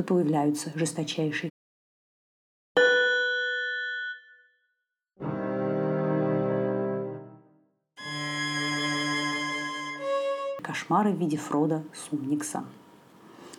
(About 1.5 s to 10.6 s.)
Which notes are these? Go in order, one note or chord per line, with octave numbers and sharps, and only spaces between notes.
B4 F#6 A6 G7
B2 D#3 G3 C4 E4
D3 C6 G#6
C#5